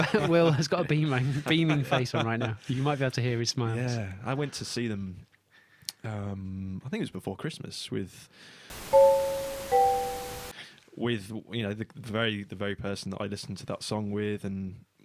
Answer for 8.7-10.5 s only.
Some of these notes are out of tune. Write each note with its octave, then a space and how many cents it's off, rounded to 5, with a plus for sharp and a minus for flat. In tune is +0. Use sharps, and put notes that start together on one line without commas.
C#5 -25 A5 +0
B4 +0 G5 +0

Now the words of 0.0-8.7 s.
Will has got a beaming, beaming face on right now. You might be able to hear his smile. Yeah, I went to see them. Um, I think it was before Christmas with,